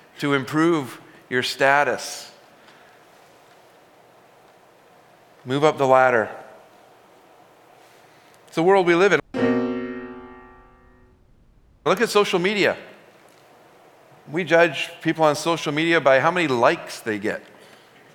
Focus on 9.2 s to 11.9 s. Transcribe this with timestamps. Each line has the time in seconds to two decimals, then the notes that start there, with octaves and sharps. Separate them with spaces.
9.34 B2 A#3 C4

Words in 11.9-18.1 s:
Look at social media. We judge people on social media by how many likes they get.